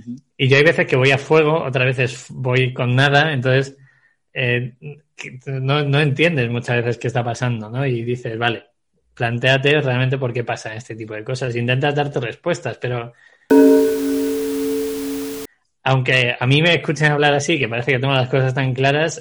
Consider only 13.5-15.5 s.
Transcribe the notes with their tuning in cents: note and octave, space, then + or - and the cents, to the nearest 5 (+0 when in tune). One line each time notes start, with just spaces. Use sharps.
C#4 +0 A4 +0